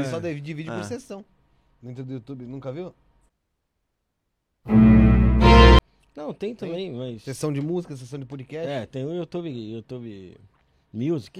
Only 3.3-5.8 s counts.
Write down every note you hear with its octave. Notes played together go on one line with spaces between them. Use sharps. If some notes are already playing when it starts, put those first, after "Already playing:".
B1 A2
B1 A2 F4 A#4 C5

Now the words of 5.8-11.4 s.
Não, tem também, mas. Sessão de música, sessão de podcast. É, tem o YouTube, YouTube Music.